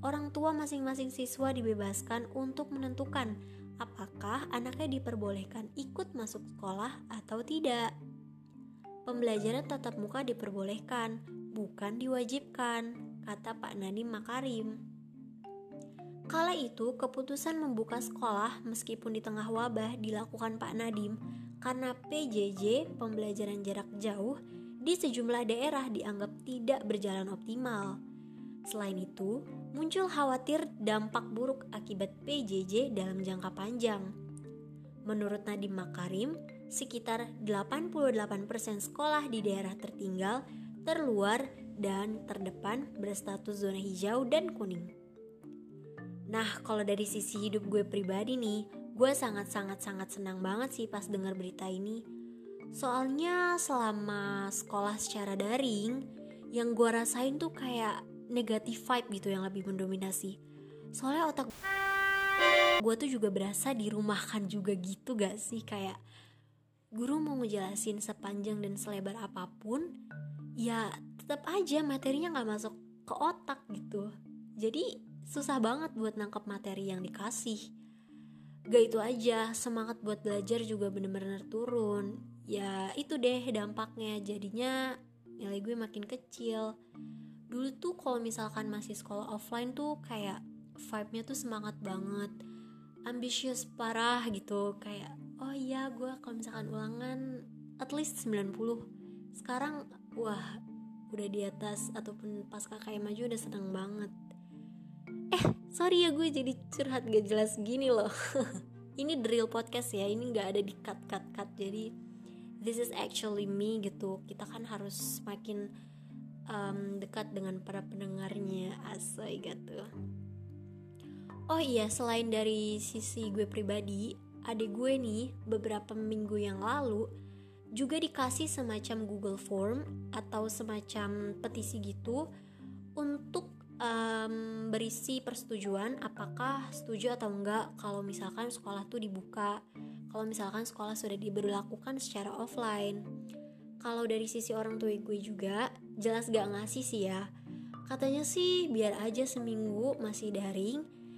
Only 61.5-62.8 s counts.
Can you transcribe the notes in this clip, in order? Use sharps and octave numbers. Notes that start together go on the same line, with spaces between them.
G4
F4 D5